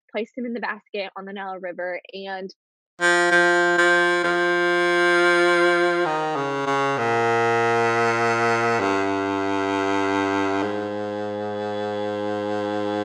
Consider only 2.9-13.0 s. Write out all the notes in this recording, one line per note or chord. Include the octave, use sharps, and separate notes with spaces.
F3
F3
F3
F3
D#3
C#3
C#3
A#2
G2
G#2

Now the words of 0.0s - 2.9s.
placed him in the basket on the Nile River. And